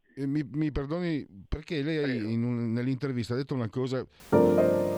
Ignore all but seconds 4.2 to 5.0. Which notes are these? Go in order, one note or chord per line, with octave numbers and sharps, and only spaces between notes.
G2 F3 A3 C4 A#4 D5
C5 D#5